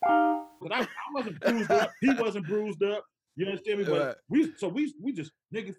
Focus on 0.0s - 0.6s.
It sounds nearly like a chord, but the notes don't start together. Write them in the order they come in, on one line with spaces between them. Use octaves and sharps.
F5 G4 D#4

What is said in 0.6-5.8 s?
because I, I wasn't bruised up. He wasn't bruised up. You understand me? But Right. we so we we just nigga